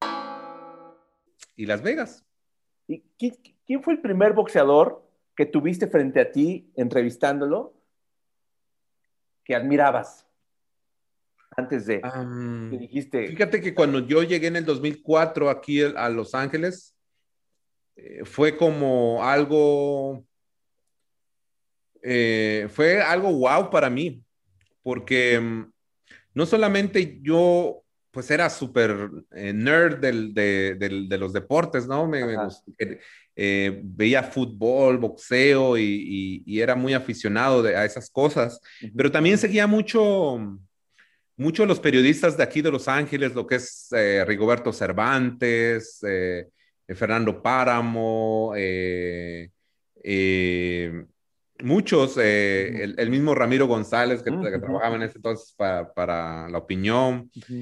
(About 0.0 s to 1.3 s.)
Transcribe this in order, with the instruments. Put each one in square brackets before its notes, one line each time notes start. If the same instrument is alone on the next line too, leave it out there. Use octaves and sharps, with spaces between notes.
[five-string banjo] E3 A3 C4 C#4 B5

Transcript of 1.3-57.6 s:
y Las Vegas. ¿Y quién, fue el primer boxeador que tuviste frente a ti entrevistándolo que admirabas antes de dijiste? Fíjate que cuando yo llegué en el 2004 aquí a Los Ángeles, eh, fue como algo, eh, fue algo wow para mí, porque mm, no solamente yo, pues era súper eh, nerd de, los deportes, ¿no? Me, eh, veía fútbol, boxeo y, era muy aficionado a esas cosas, pero también seguía mucho, mucho los periodistas de aquí de Los Ángeles, lo que es eh, Rigoberto Cervantes, Fernando Páramo, muchos, eh, el, mismo Ramiro González, que, trabajaba en ese entonces para, La Opinión.